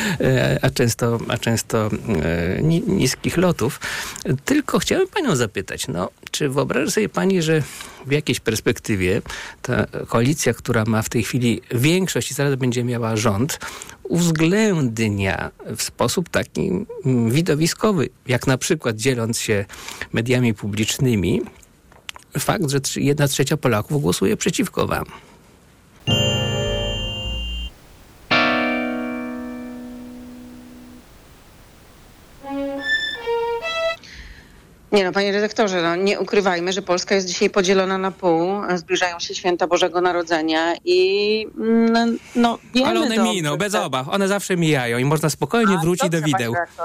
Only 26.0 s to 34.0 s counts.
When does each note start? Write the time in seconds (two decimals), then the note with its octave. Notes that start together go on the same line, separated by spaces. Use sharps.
26.07 D#1 G#1 C3 G#4 A#4 D5 F7 G7
26.66 F#1
27.25 A#1
28.31 B3 D#4 C#5 D5 E5 F5
32.46 C#4
32.82 A6
33.21 A#4
33.63 E5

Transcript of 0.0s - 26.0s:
e, a często, a często e, ni- niskich lotów. Tylko chciałem panią zapytać, no, czy wyobraża sobie pani, że w jakiejś perspektywie ta koalicja, która ma w tej chwili większość i zaraz będzie miała rząd, uwzględnia w sposób taki mm, widowiskowy, jak na przykład dzieląc się mediami publicznymi, fakt, że jedna trzecia Polaków głosuje przeciwko wam.